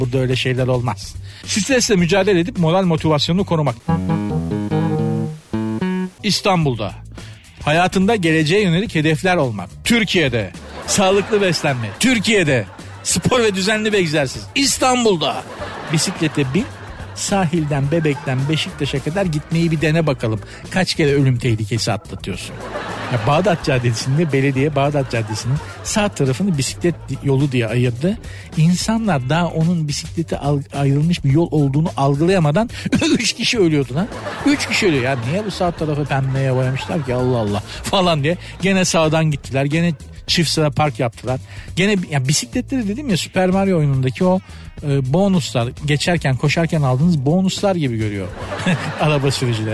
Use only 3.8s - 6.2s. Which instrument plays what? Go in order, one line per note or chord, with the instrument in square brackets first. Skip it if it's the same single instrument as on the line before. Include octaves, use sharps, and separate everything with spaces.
[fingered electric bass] F#2 [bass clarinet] E3
[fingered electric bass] G#2 [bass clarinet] E3
[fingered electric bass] E2 [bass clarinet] D#3
[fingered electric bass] G#2 [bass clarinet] C#3
[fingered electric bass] G#2 [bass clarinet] D#3
[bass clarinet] E3
D#3
[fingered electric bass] A2
A2
F#3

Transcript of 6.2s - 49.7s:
İstanbul'da. Hayatında geleceğe yönelik hedefler olmak. Türkiye'de. Sağlıklı beslenme. Türkiye'de. Spor ve düzenli bir egzersiz. İstanbul'da. Bisiklete bin. Sahilden, Bebek'ten, Beşiktaş'a kadar gitmeyi bir dene bakalım. Kaç kere ölüm tehlikesi atlatıyorsun. Ya Bağdat Caddesi'nde belediye Bağdat Caddesi'nin sağ tarafını bisiklet yolu diye ayırdı. İnsanlar daha onun bisikleti al- ayrılmış bir yol olduğunu algılayamadan 3 kişi ölüyordu lan. 3 kişi ölüyor. Ya niye bu sağ tarafı pembeye boyamışlar ki Allah Allah falan diye. Gene sağdan gittiler. Gene çift sıra park yaptılar. Gene ya bisikletleri dedim ya Super Mario oyunundaki o e, bonuslar geçerken koşarken aldığınız bonuslar gibi görüyor araba sürücüleri.